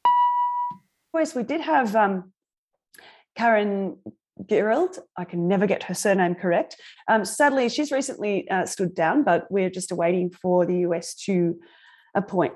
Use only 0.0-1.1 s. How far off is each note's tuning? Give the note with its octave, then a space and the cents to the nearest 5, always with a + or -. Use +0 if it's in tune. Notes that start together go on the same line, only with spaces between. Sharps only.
B5 -20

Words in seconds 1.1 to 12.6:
US, we did have um, Karen Gearreald. I can never get her surname correct. Um, sadly, she's recently uh, stood down, but we're just awaiting for the US to appoint